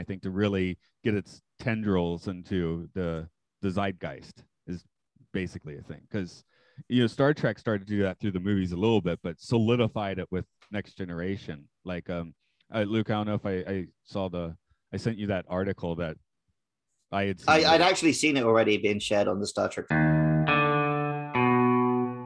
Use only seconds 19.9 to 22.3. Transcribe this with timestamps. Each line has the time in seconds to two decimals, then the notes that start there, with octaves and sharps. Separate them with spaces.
19.91 D#2
20.48 D3
21.35 B2